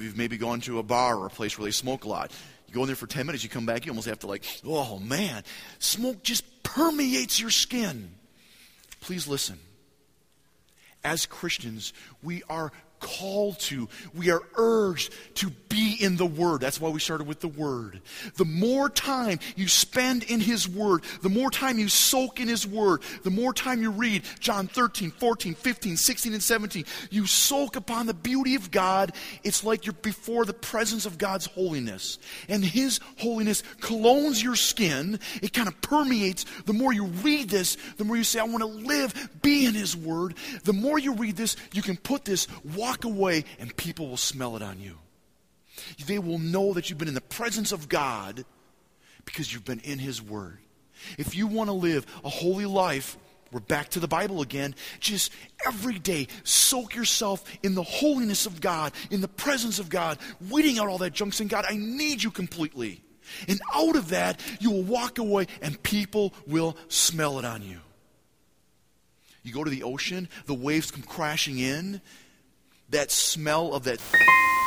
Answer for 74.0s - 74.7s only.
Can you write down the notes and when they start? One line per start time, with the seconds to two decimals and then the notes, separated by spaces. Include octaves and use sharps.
74.14 A#6
74.21 D#7
74.28 C6